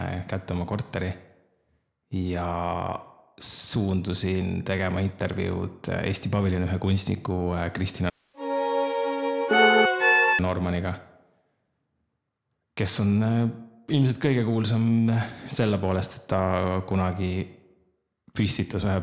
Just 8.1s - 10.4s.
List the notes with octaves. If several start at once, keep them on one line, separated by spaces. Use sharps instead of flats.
C#4 A#4
A3 F#4 G#4 A4 C5 F#5
A#4 A5